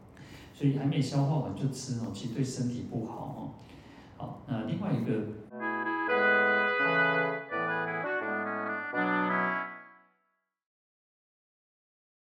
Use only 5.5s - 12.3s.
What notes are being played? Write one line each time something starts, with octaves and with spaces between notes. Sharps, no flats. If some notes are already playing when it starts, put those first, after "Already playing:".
Already playing: B2 A3
E4 G#4
E4 G#4
A2 G#3 B3 G#4 B4
C#3 E3 A3
A2 E3 B3 B4 D5
G#4 B4
E4 G#4
D4 F#4
A2 G#3 B3 D4
C#4
C#4
D4
B2 F#3 B3 D4
C#4 E4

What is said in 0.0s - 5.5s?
所以还没消化完就吃哦，其实对身体不好哦。好，那另外一个，